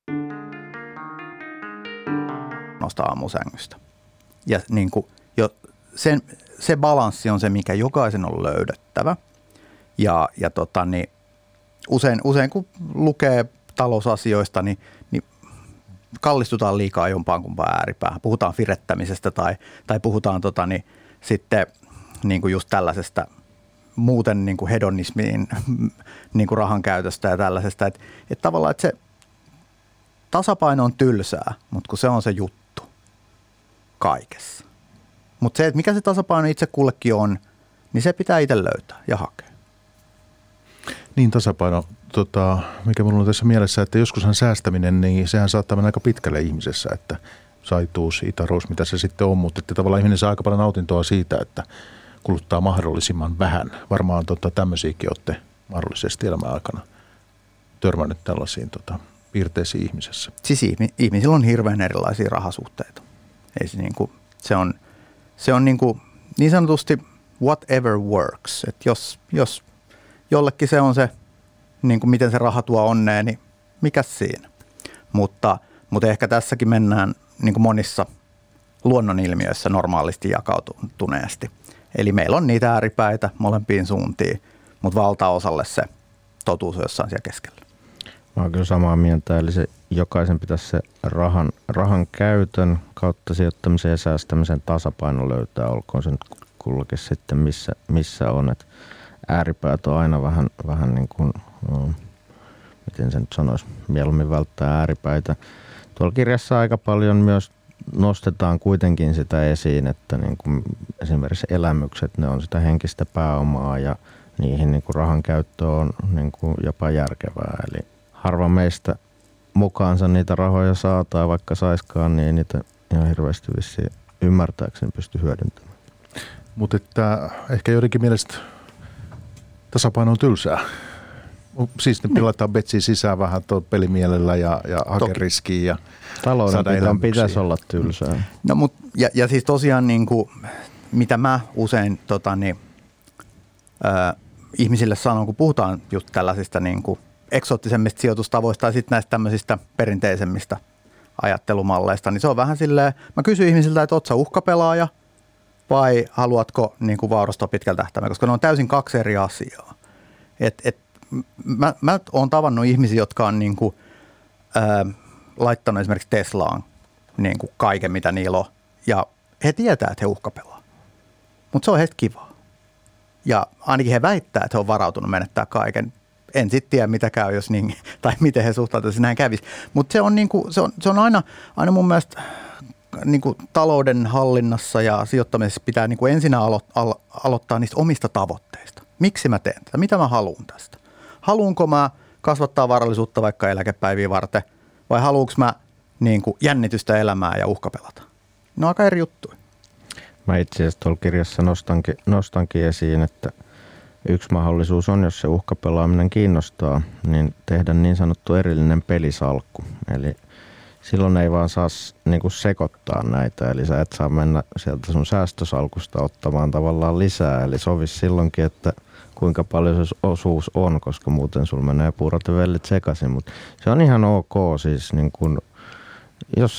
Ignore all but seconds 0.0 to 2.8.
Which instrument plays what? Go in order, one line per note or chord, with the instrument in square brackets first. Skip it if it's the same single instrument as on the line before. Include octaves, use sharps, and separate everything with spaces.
[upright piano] D3 [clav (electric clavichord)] D4
[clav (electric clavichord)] G#3
F4
A#3
D#3
F4
D#4
G#3
A#4
[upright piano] D3 [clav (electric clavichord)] G3
[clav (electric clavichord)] C3
A#3